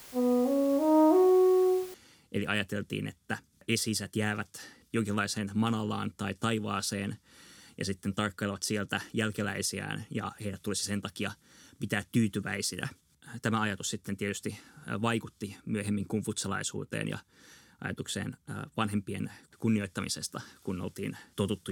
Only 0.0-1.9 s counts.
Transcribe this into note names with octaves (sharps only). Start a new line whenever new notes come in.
B3
C#4
D#4
F#4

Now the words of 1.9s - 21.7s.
Eli ajateltiin, että esisät jäävät jonkinlaiseen manalaan tai taivaaseen ja sitten tarkkailevat sieltä jälkeläisiään ja heidät tulisi sen takia pitää tyytyväisinä. Tämä ajatus sitten tietysti vaikutti myöhemmin kungfutsalaisuuteen ja ajatukseen vanhempien kunnioittamisesta, kun oltiin totuttu